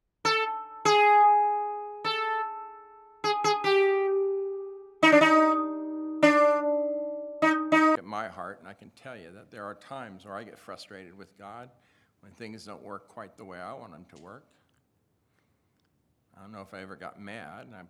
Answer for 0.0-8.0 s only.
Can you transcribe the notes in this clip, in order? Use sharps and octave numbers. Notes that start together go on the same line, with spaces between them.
A4
G#4
A4
G#4
G#4
G4
D#4
D4
D#4
D4
D#4
D#4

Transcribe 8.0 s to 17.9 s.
at my heart, and I can tell you that there are times where I get frustrated with God when things don't work quite the way I want them to work. I don't know if I ever got mad,